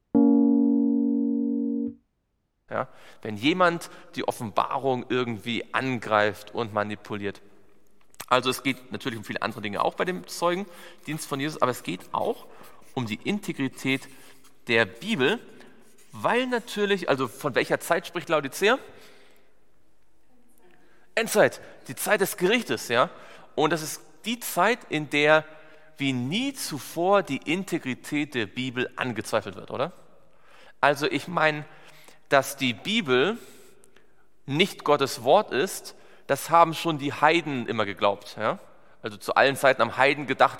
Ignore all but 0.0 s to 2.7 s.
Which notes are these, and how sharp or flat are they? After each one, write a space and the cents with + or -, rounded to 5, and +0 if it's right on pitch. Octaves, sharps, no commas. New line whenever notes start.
A#3 +0 C#4 +30 A#4 +0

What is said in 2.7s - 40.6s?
Ja? Wenn jemand die Offenbarung irgendwie angreift und manipuliert. Also es geht natürlich um viele andere Dinge auch bei dem Zeugendienst von Jesus, aber es geht auch um die Integrität der Bibel, weil natürlich, also von welcher Zeit spricht Laodicea? Endzeit, die Zeit des Gerichtes, ja. Und das ist die Zeit, in der wie nie zuvor die Integrität der Bibel angezweifelt wird, oder? Also ich meine, dass die Bibel nicht Gottes Wort ist, das haben schon die Heiden immer geglaubt. Ja? Also zu allen Zeiten am Heiden gedacht,